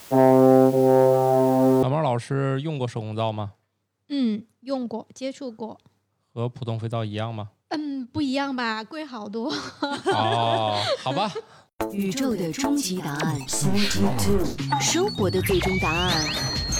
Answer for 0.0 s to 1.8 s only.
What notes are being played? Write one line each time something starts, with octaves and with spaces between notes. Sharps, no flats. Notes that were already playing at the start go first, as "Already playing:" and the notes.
C3
C3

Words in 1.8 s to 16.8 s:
感冒老师用过手工皂吗？嗯，用过，接触过。和普通肥皂一样吗？嗯，不一样吧，贵好多。哦，好吧。宇宙的终极答案，生活的最终答案。